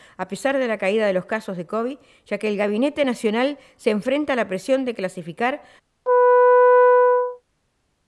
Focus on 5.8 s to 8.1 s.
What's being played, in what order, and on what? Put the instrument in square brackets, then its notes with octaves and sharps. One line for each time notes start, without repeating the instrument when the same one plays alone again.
[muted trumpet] B4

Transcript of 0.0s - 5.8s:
a pesar de la caída de los casos de COVID, ya que el Gabinete Nacional se enfrenta a la presión de clasificar